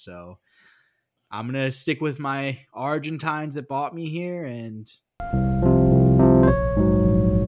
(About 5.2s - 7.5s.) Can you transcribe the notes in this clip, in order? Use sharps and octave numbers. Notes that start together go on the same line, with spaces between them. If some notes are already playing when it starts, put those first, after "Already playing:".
Already playing: F5
C2
C3 F3
C2
C3 F3
C5
A#1 C#5
G#2 F#3
A#1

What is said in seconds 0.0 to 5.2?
So I'm gonna stick with my Argentines that bought me here and